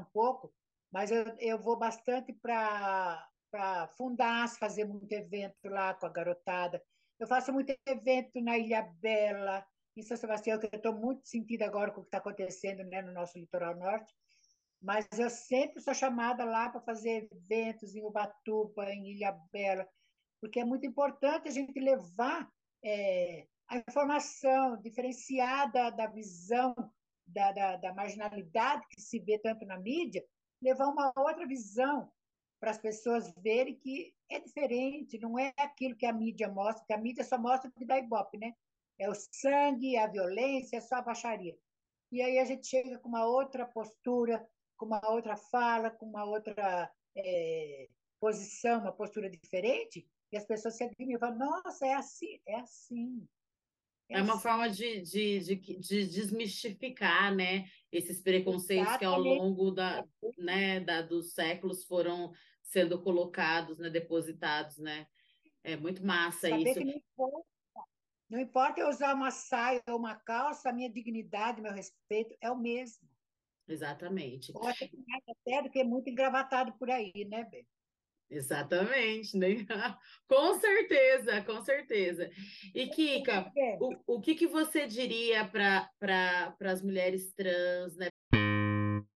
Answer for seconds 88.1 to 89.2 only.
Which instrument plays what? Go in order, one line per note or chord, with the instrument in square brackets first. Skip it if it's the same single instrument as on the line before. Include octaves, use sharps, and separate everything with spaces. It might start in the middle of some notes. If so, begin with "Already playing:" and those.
[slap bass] G#2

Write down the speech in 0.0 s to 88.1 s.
um pouco, mas eu, eu vou bastante para Fundas, fazer muito evento lá com a garotada. Eu faço muito evento na Ilha Bela, em São Sebastião, que eu estou muito sentida agora com o que está acontecendo né, no nosso litoral norte. mas eu sempre sou chamada lá para fazer eventos em Ubatuba, em Ilhabela, porque é muito importante a gente levar é, a informação diferenciada da visão da, da, da marginalidade que se vê tanto na mídia, levar uma outra visão para as pessoas verem que é diferente, não é aquilo que a mídia mostra, que a mídia só mostra o que dá ibope, né? É o sangue, a violência, é só a baixaria. E aí a gente chega com uma outra postura, com uma outra fala, com uma outra é, posição, uma postura diferente, e as pessoas se admiram e falam, nossa, é assim, é assim. É, é uma assim. forma de, de, de, de, desmistificar, né, esses preconceitos Exatamente. que ao longo da, né, da, dos séculos foram sendo colocados, né, depositados, né? É muito massa Saber isso. não importa. não importa eu usar uma saia ou uma calça, a minha dignidade, meu respeito é o mesmo. Exatamente. Pode até do que é muito engravatado por aí, né, Bê? Exatamente, né? Com certeza, com certeza. E Kika, o, o que, que você diria para pra, as mulheres trans, né?